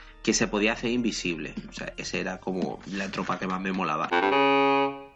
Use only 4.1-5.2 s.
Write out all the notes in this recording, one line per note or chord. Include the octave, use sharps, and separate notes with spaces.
F2
G2
C#3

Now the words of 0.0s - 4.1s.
que se podía hacer invisible. O sea, ese era como la tropa que más me molaba.